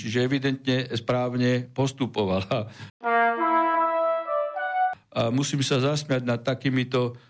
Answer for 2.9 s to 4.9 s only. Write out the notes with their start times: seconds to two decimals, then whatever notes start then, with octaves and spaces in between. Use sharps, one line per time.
3.04 A#3
3.40 E4
3.77 E5
4.27 D5
4.56 F#5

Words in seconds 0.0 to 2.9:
Čiže evidentne správne postupovala.